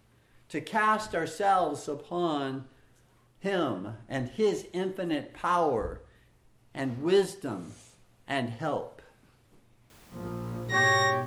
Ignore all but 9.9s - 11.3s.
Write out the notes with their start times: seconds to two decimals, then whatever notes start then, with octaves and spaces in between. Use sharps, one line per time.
10.13 A#1 F3
10.71 G#2 B2 G4 C#5 A#6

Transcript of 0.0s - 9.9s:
to cast ourselves upon Him and His infinite power and wisdom and help.